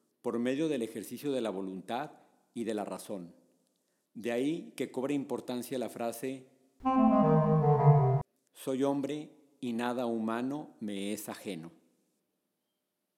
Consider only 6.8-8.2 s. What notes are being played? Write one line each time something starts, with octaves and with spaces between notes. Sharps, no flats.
C4
A3
G#3
D#3
D#3
D3
C#3
C3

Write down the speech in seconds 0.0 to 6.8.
por medio del ejercicio de la voluntad y de la razón. De ahí que cobra importancia la frase,